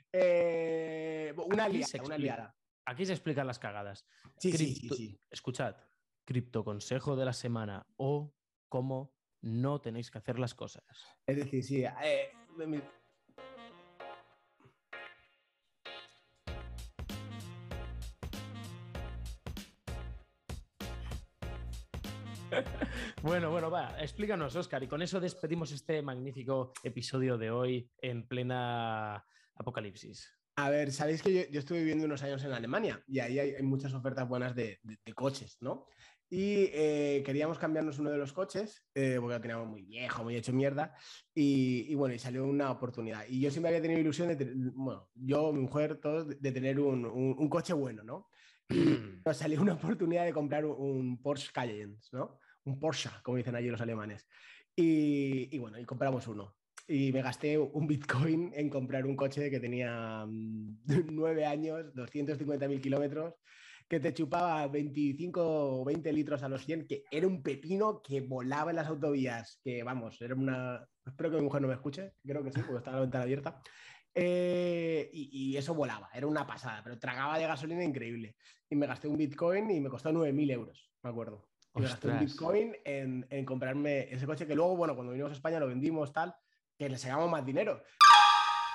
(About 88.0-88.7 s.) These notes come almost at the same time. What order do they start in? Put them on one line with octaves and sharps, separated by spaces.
D6 G6 D#6 A#5 G#5